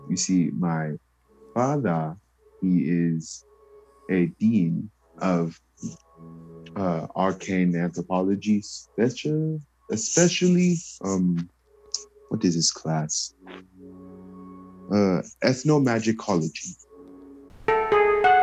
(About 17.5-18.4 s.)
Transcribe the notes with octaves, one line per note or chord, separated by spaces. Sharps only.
A4
G#4
F#5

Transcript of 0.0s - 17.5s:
You see, my father, he is a dean of uh, arcane anthropology, special, especially um, what is his class? Uh, ethnomagicology.